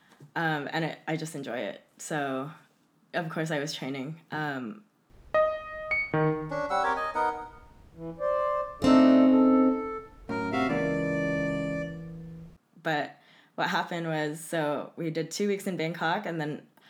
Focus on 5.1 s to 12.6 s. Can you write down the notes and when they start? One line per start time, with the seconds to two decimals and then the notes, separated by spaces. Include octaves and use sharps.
5.34 D#5
5.91 C#7
6.13 D#3
6.51 C#4 D4
6.70 G3 C#4 F#5 E6
6.84 C4 G4 A#4 C#5
6.96 D#5 G#5
7.15 B3 D#4 A#4 F#5
7.95 E3
8.20 C5 D5
8.82 C#3 A3 C4 D4 D#4 A4
9.30 A4
10.29 F#2 A2 A#4
10.52 C3 F#4 E5 F5
10.69 C#2 E3 A#3 D5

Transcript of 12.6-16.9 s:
but what happened was so we did two weeks in Bangkok, and then